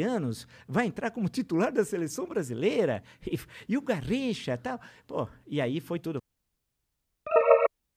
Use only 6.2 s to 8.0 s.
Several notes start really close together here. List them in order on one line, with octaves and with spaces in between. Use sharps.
D#5 E5 A#4 C#5